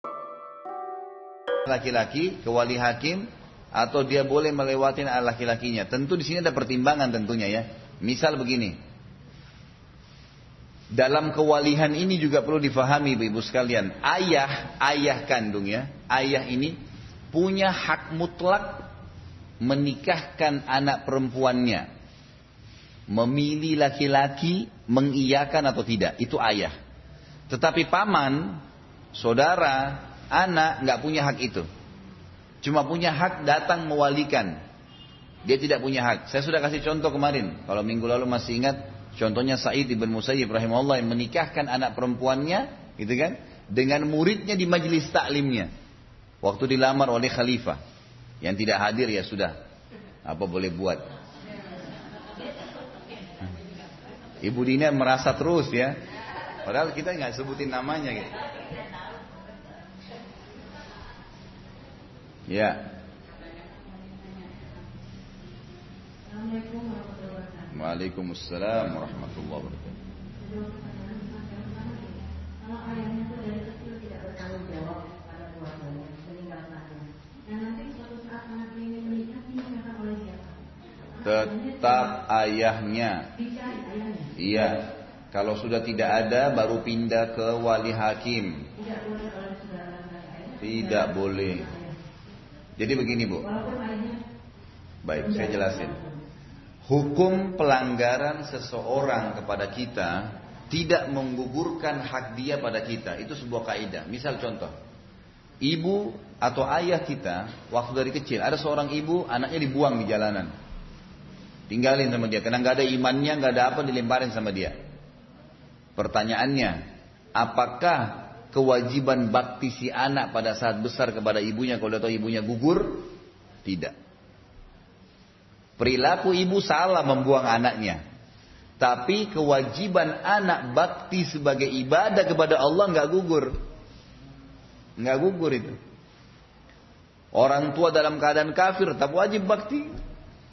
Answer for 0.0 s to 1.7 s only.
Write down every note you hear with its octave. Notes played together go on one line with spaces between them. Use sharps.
D5 E5 C#6
F#4 G4
B4 C#5 D5 G5 B5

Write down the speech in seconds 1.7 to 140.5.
laki-laki ke wali hakim atau dia boleh melewatin laki-lakinya. Tentu di sini ada pertimbangan tentunya ya. Misal begini, dalam kewalihan ini juga perlu difahami ibu sekalian. Ayah, ayah kandung ya. Ayah ini punya hak mutlak menikahkan anak perempuannya. Memilih laki-laki, mengiyakan atau tidak. Itu ayah. Tetapi paman, saudara, anak nggak punya hak itu. Cuma punya hak datang mewalikan. Dia tidak punya hak. Saya sudah kasih contoh kemarin. Kalau minggu lalu masih ingat, Contohnya Sa'id ibn Musayyib rahimahullah yang menikahkan anak perempuannya, gitu kan, dengan muridnya di majelis taklimnya. Waktu dilamar oleh khalifah. Yang tidak hadir ya sudah. Apa boleh buat. Ibu Dina merasa terus ya. Padahal kita nggak sebutin namanya gitu. Ya. Assalamualaikum Waalaikumsalam warahmatullahi wabarakatuh. Kalau ayahnya itu dari kecil tidak bertanggung jawab pada keluarganya, meninggalkannya, dan nanti suatu saat anak ini menikah dinikahkan oleh siapa? Tetap ayahnya. Dicari ayahnya. Iya. Kalau sudah tidak ada, baru pindah ke wali hakim. Tidak boleh oleh saudara Tidak boleh. Jadi begini bu. Baik, saya jelasin. Hukum pelanggaran seseorang kepada kita tidak menggugurkan hak dia pada kita. Itu sebuah kaidah. Misal contoh, ibu atau ayah kita waktu dari kecil ada seorang ibu anaknya dibuang di jalanan, tinggalin sama dia karena nggak ada imannya, nggak ada apa dilemparin sama dia. Pertanyaannya, apakah kewajiban bakti si anak pada saat besar kepada ibunya kalau tahu ibunya gugur? Tidak. Perilaku ibu salah membuang anaknya. Tapi kewajiban anak bakti sebagai ibadah kepada Allah nggak gugur. Nggak gugur itu. Orang tua dalam keadaan kafir tetap wajib bakti.